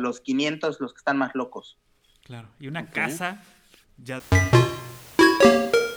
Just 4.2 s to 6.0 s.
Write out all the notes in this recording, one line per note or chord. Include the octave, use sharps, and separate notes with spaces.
F#2 B6
B2 F4
E4 F#4 G#6
A#3 G4 C#5
A#4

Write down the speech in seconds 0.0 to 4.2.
los 500, los que están más locos. Claro. Y una casa ya